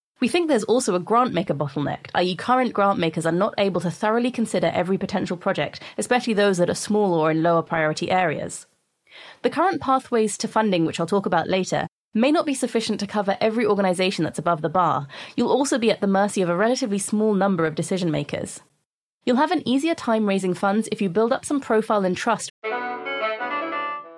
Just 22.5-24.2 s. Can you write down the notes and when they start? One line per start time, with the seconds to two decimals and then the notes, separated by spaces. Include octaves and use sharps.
22.63 A3
22.70 F#2 D3 B3
23.04 C#4
23.20 A3
23.36 D2 C#3 E3 B3
23.47 D4
23.59 E4
23.71 D4
24.03 E3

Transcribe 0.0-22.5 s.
we think there's also a grant maker bottleneck, i.e., current grant makers are not able to thoroughly consider every potential project, especially those that are small or in lower priority areas. The current pathways to funding, which I'll talk about later, may not be sufficient to cover every organisation that's above the bar. You'll also be at the mercy of a relatively small number of decision makers. You'll have an easier time raising funds if you build up some profile and trust